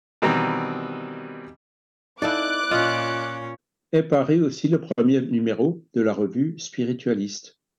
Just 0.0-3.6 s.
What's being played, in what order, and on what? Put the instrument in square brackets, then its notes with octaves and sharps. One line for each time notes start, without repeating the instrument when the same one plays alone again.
[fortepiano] B2 D#3 E3 G3 C4 A#5
[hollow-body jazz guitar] D#4 A4 F5 [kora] E4 D5 [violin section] D6 F#6
[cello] A#2 C#4 [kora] F4 [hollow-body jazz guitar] D#5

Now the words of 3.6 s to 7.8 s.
est paru aussi le premier numéro de la revue spiritualiste.